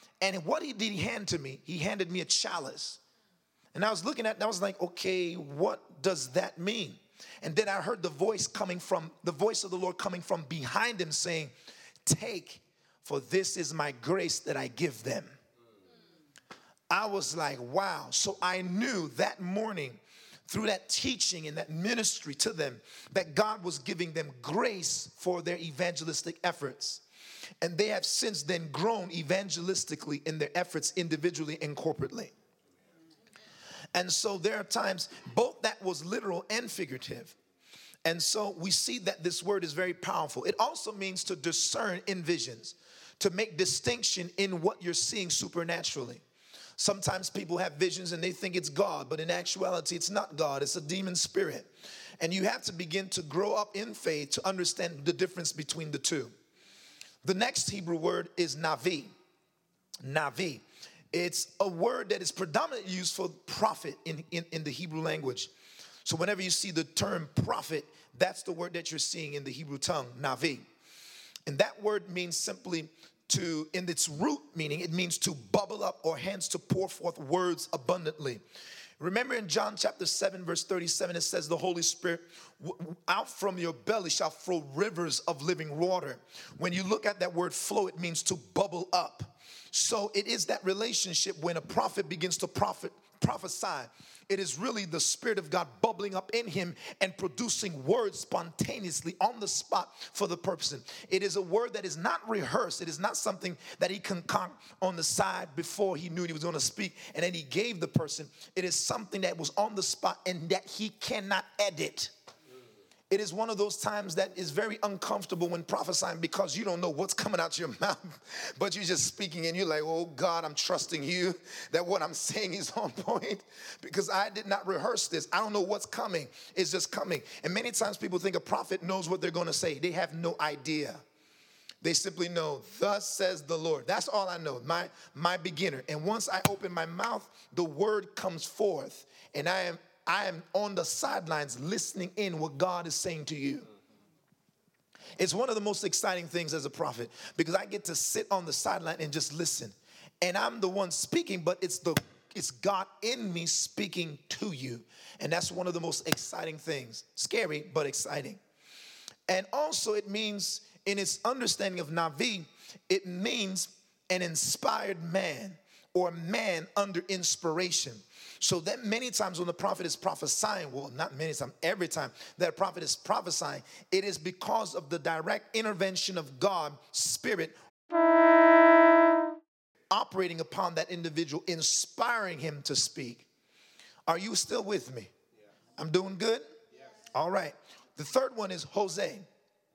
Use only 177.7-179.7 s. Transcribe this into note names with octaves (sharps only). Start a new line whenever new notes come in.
D#4 E4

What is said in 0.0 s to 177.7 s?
And what he did he hand to me? He handed me a chalice. And I was looking at it and I was like, okay, what does that mean? And then I heard the voice coming from, the voice of the Lord coming from behind him saying, Take, for this is my grace that I give them. I was like, wow. So I knew that morning through that teaching and that ministry to them that God was giving them grace for their evangelistic efforts. And they have since then grown evangelistically in their efforts individually and corporately. And so there are times both that was literal and figurative. And so we see that this word is very powerful. It also means to discern in visions, to make distinction in what you're seeing supernaturally. Sometimes people have visions and they think it's God, but in actuality, it's not God, it's a demon spirit. And you have to begin to grow up in faith to understand the difference between the two. The next Hebrew word is navi. Navi. It's a word that is predominantly used for prophet in, in, in, the Hebrew language. So whenever you see the term prophet, that's the word that you're seeing in the Hebrew tongue, navi. And that word means simply to, in its root meaning, it means to bubble up or hence to pour forth words abundantly. Remember in John chapter 7, verse 37, it says, The Holy Spirit, out from your belly shall flow rivers of living water. When you look at that word flow, it means to bubble up. So it is that relationship when a prophet begins to prophet, prophesy. It is really the Spirit of God bubbling up in him and producing words spontaneously on the spot for the person. It is a word that is not rehearsed. It is not something that he concoct on the side before he knew he was going to speak and then he gave the person. It is something that was on the spot and that he cannot edit. It is one of those times that is very uncomfortable when prophesying because you don't know what's coming out your mouth, but you're just speaking and you're like, oh God, I'm trusting you that what I'm saying is on point because I did not rehearse this. I don't know what's coming. It's just coming. And many times people think a prophet knows what they're going to say, they have no idea. They simply know, thus says the Lord. That's all I know, my, my beginner. And once I open my mouth, the word comes forth. And I am I am on the sidelines listening in what God is saying to you. It's one of the most exciting things as a prophet because I get to sit on the sideline and just listen. And I'm the one speaking, but it's the it's God in me speaking to you. And that's one of the most exciting things. Scary, but exciting. And also it means in its understanding of Navi, it means an inspired man or man under inspiration. So that many times when the prophet is prophesying, well, not many times, every time that a prophet is prophesying, it is because of the direct intervention of God, Spirit,